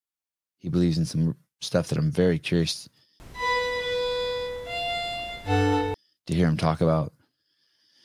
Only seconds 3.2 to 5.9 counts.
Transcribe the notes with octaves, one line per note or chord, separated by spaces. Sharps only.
B4 B5
B4
F5
G2 A4 F#5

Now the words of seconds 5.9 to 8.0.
to hear him talk about.